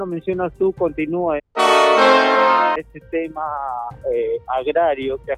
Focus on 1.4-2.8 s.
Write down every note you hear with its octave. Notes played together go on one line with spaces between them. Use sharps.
A3 D4 F#4 A#4 D#5 F5
A3 C4 C#4 D#4 C5
D#4 F4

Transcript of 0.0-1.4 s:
lo mencionas tú, continúa